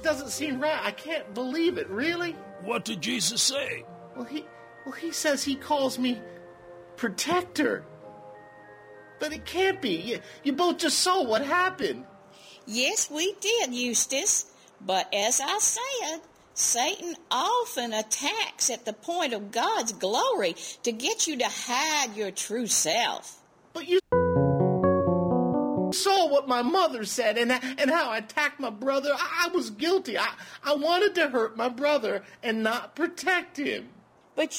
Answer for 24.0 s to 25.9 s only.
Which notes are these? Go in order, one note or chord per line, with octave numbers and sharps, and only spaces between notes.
F2 B4
C#3
F#3
F#2 C#5
F3
B3
D4
F#3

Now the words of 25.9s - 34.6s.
saw what my mother said and, and how I attacked my brother. I, I was guilty. I, I wanted to hurt my brother and not protect him. But